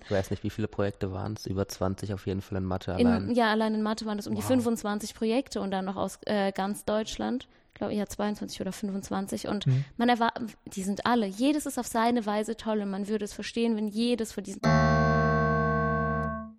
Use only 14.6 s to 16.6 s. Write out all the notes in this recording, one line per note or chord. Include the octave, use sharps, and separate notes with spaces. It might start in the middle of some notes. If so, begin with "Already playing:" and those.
D#2 A3